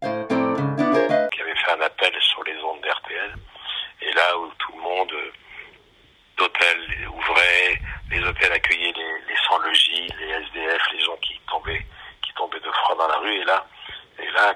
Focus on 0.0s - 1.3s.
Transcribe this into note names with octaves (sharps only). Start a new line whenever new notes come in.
A2 C5 F5
F2 A2 C4 A4 D5 A#5
G#2 C#3
B3 D4 E4
D#4 F4 G#4 A#4 C5 C#5
A3 B4 D#5 F5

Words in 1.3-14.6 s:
qui avait fait un appel sur les ondes d'RTL, et là où tout le monde d'hôtels ouvraient, les hôtels accueillaient les sans-logis, les SDF, les gens qui tombaient, qui tombaient de froid dans la rue. Et là, et là,